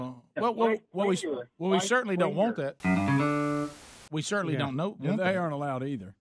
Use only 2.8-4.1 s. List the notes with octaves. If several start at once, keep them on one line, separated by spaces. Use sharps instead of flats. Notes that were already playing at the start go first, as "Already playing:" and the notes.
F#2
G2
C#3
D3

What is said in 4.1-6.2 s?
We certainly Yeah. don't know. Yeah, they aren't allowed either.